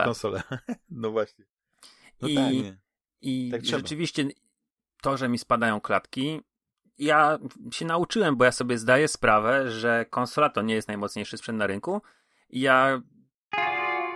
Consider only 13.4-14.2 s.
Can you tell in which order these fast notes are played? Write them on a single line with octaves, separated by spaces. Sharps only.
G#4 F4 F#4 D5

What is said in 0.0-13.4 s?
konsolę, no właśnie. No I, tak, i tak rzeczywiście to, że mi spadają klatki, ja się nauczyłem, bo ja sobie zdaję sprawę, że konsola to nie jest najmocniejszy sprzęt na rynku. Ja